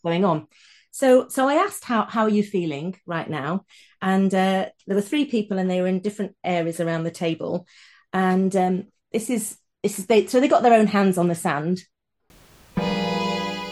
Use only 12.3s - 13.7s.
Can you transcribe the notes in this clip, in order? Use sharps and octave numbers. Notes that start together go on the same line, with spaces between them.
G2 A#2 F3 G3 G#4 B4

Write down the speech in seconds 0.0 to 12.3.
going on. So, so I asked how how are you feeling right now, and uh, there were three people, and they were in different areas around the table. And um, this is this is they so they got their own hands on the sand,